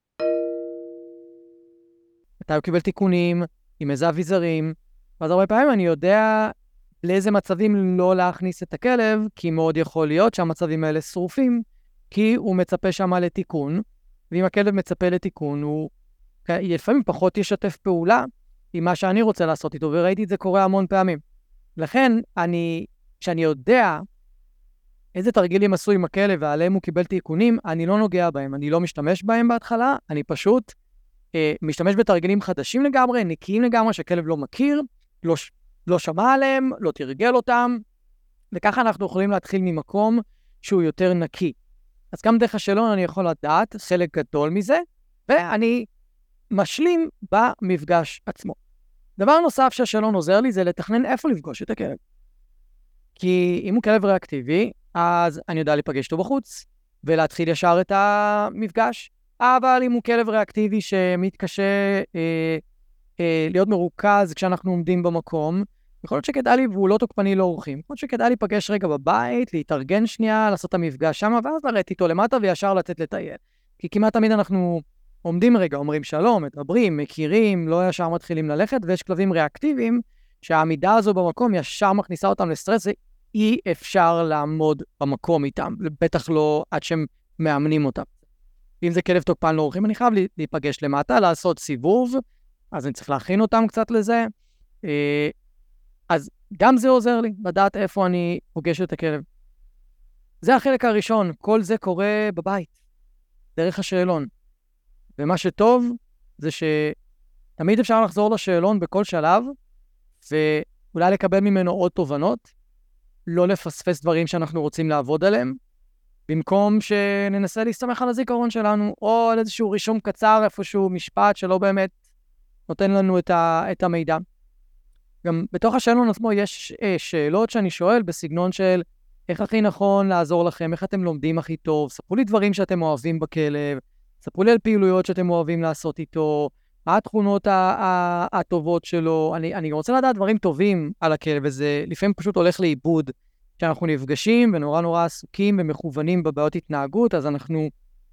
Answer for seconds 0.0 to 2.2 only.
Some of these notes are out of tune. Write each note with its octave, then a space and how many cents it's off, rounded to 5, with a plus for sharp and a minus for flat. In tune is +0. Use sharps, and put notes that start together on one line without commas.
F4 -40 A#4 +25 D#5 +0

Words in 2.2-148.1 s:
מתי הוא קיבל תיקונים, עם איזה אביזרים, ואז הרבה פעמים אני יודע לאיזה מצבים לא להכניס את הכלב, כי מאוד יכול להיות שהמצבים האלה שרופים, כי הוא מצפה שם לתיקון, ואם הכלב מצפה לתיקון, הוא לפעמים פחות ישתף פעולה עם מה שאני רוצה לעשות איתו, וראיתי את זה קורה המון פעמים. לכן, אני, כשאני יודע איזה תרגילים עשו עם הכלב ועליהם הוא קיבל תיקונים, אני לא נוגע בהם, אני לא משתמש בהם בהתחלה, אני פשוט אה, משתמש בתרגילים חדשים לגמרי, נקיים לגמרי, שהכלב לא מכיר, לא, לא שמע עליהם, לא תרגל אותם, וככה אנחנו יכולים להתחיל ממקום שהוא יותר נקי. אז גם דרך השאלון אני יכול לדעת חלק גדול מזה, ואני משלים במפגש עצמו. דבר נוסף שהשאלון עוזר לי זה לתכנן איפה לפגוש את הכלב. כי אם הוא כלב ריאקטיבי, אז אני יודע להיפגש איתו בחוץ, ולהתחיל ישר את המפגש. אבל אם הוא כלב ריאקטיבי שמתקשה אה, אה, להיות מרוכז כשאנחנו עומדים במקום, יכול להיות שכדאי לי, והוא לא תוקפני לאורחים, יכול להיות שכדאי להיפגש רגע בבית, להתארגן שנייה, לעשות את המפגש שם, ואז לרדת איתו למטה וישר לצאת לטייל. כי כמעט תמיד אנחנו עומדים רגע, אומרים שלום, מדברים, מכירים, לא ישר מתחילים ללכת, ויש כלבים ריאקטיביים שהעמידה הזו במקום ישר מכניסה אותם לסטרס, אי אפשר לעמוד במקום איתם, בטח לא עד שהם מאמנים אותם. אם זה כלב תוקפן לאורחים, אני חייב להיפגש למטה, לעשות סיבוב, אז אני צריך להכין אותם קצת לזה. אה, אז גם זה עוזר לי, לדעת איפה אני פוגש את הכלב. זה החלק הראשון, כל זה קורה בבית, דרך השאלון. ומה שטוב זה שתמיד אפשר לחזור לשאלון בכל שלב, ואולי לקבל ממנו עוד תובנות, לא לפספס דברים שאנחנו רוצים לעבוד עליהם, במקום שננסה להסתמך על הזיכרון שלנו, או על איזשהו רישום קצר, איפשהו משפט שלא באמת נותן לנו את, ה, את המידע. גם בתוך השאלון עצמו יש אה, שאלות שאני שואל בסגנון של איך הכי נכון לעזור לכם, איך אתם לומדים הכי טוב, ספרו לי דברים שאתם אוהבים בכלב, ספרו לי על פעילויות שאתם אוהבים לעשות איתו, התכונות הטובות שלו. אני, אני רוצה לדעת דברים טובים על הכלב, וזה לפעמים פשוט הולך לאיבוד. כשאנחנו נפגשים ונורא נורא עסוקים ומכוונים בבעיות התנהגות, אז אנחנו